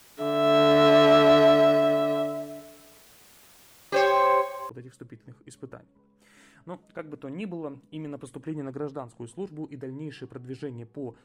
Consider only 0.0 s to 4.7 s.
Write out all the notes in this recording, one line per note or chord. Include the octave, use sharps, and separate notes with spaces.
D3 E5
G4 C5 C#5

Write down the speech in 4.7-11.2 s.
вот этих вступительных испытаний. Но, как бы то ни было, именно поступление на гражданскую службу и дальнейшее продвижение по